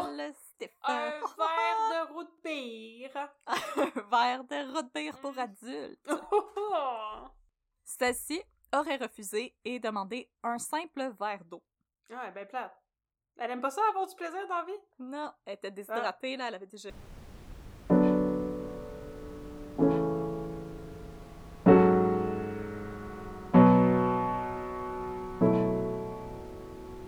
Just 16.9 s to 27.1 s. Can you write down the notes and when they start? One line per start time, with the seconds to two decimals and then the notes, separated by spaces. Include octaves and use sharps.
17.90 D3 F#3 B3 D4
19.78 C#3 E3 A3 C#4
21.66 G#2 F#3 C#4 F#4 A4
23.54 B2 F#3 B3
25.41 B2 F#3 A3 E4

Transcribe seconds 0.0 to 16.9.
mal, Stéphane. Un verre de de pire. Un verre de root beer pour adultes. Celle-ci aurait refusé et demandé un simple verre d'eau. ouais, ben plate. Elle aime pas ça avoir du plaisir dans la vie? Non, elle était déshydratée, là, elle avait déjà...